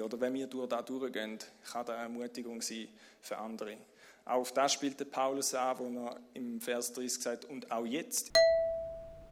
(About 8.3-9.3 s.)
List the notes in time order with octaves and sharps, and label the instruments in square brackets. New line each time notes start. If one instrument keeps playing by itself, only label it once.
[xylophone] E5